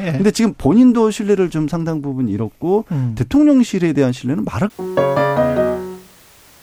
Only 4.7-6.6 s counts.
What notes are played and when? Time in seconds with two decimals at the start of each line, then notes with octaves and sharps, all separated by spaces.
4.79 F#3
4.97 C#3 C#5
5.16 C#3 D5
5.36 E2 D#5
5.56 F#3 D#5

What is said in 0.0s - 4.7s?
예, 예. 근데 지금 본인도 신뢰를 좀 상당 부분 잃었고 음. 대통령실에 대한 신뢰는 말할